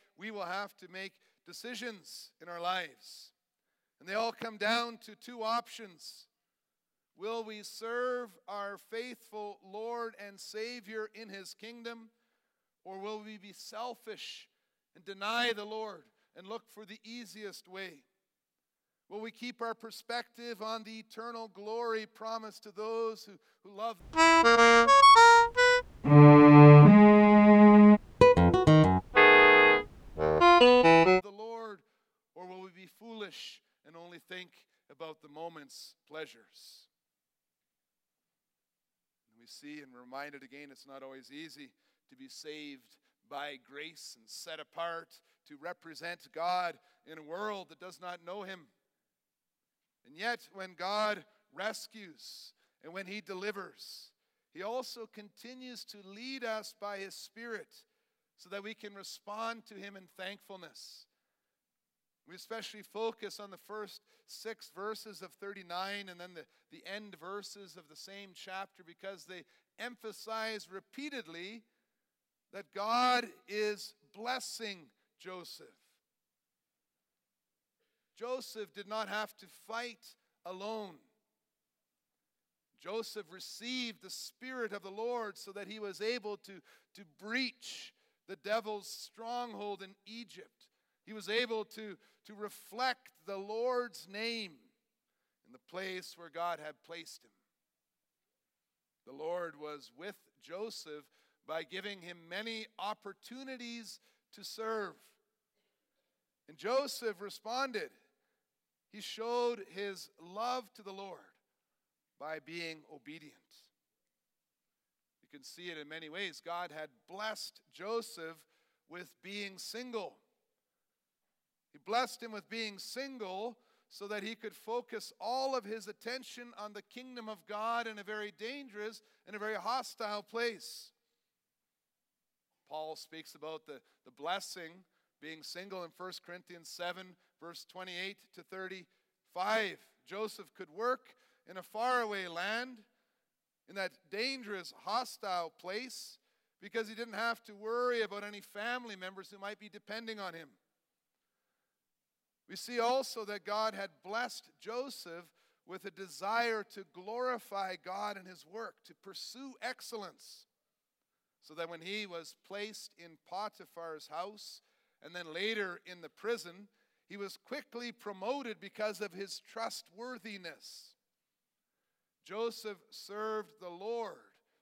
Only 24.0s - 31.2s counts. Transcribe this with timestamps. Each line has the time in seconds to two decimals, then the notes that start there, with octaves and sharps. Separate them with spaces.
24.16 E4
24.44 A#3
24.57 A#3
24.87 C#5
25.02 C#6
25.16 A#4
25.57 B4
26.06 D3
26.86 G#3
28.21 B4
28.37 F2
28.54 F#4
28.67 D#3
28.84 F#2
29.15 D#3 A3 B3 G#4
30.18 D#2
30.41 F4
30.61 B3
30.83 E3
31.05 F#3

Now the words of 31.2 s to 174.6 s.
the Lord, or will we be foolish and only think about the moment's pleasures? And we see and reminded again it's not always easy to be saved by grace and set apart to represent God in a world that does not know Him. And yet, when God rescues and when He delivers, He also continues to lead us by His Spirit so that we can respond to Him in thankfulness. We especially focus on the first six verses of 39 and then the, the end verses of the same chapter because they emphasize repeatedly that God is blessing Joseph. Joseph did not have to fight alone. Joseph received the Spirit of the Lord so that he was able to, to breach the devil's stronghold in Egypt. He was able to, to reflect the Lord's name in the place where God had placed him. The Lord was with Joseph by giving him many opportunities to serve. And Joseph responded. He showed his love to the Lord by being obedient. You can see it in many ways. God had blessed Joseph with being single. He blessed him with being single so that he could focus all of his attention on the kingdom of God in a very dangerous and a very hostile place. Paul speaks about the, the blessing being single in 1 Corinthians 7, verse 28 to 35. Joseph could work in a faraway land, in that dangerous, hostile place, because he didn't have to worry about any family members who might be depending on him. We see also that God had blessed Joseph with a desire to glorify God in his work, to pursue excellence so that when he was placed in Potiphar's house and then later in the prison, he was quickly promoted because of his trustworthiness. Joseph served the Lord